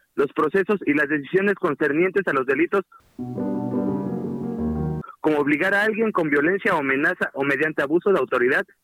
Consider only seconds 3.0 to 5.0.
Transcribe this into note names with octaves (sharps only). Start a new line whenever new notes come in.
B2
G3 B3 D4
B2
G3 B3 D4
C#3
F#3 A#3
C#3
F#3 A#3
D#2
D#3 F#3